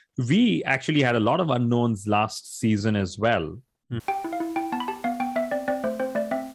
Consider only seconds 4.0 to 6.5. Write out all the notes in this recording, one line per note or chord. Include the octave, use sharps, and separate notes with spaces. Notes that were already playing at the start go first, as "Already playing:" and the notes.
G4 G5
E4
F5
E4
E4 G5
B3 A5
B5
G4 A5
B3 F5
B3 G5
B3 E5
C4 D5
C4 D5
A3 C5
C4 C5
A3 D5
C4 E5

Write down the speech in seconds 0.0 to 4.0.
We actually had a lot of unknowns last season as well, mm-hmm.